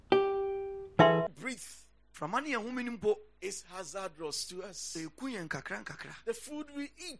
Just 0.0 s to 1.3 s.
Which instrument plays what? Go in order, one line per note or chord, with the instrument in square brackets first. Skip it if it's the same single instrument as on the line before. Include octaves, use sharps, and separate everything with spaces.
[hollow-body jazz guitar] G4
[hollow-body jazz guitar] E3 G#4 A4 [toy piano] B4 E5 C6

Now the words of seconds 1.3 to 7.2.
breathe frama ne yɛn home no mpo is hazardous to us. ɛku yɛn nkakra nkakra The food we eat